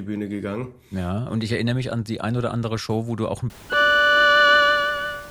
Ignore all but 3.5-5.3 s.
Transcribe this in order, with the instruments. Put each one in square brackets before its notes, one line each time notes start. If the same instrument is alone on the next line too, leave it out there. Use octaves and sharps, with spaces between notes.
[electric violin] D5 F#6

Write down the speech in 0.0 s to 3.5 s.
Bühne gegangen. Ja, und ich erinnere mich an die ein oder andere Show, wo du auch ein